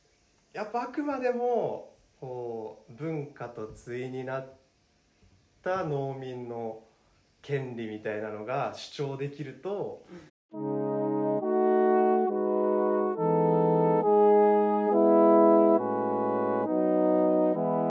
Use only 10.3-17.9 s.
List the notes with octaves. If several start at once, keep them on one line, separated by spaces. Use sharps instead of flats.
C#3 G#3 D#4
A3 D#4 F#4
G#3 D#4 F#4 B4
E3 G#3 B3 D#4 A4
G#3 D#4 G#4
G#3 B3 E4
A2 G#3 C#4 F#4 B4
F#3 B3 D#4
E3 G#3 B3 E4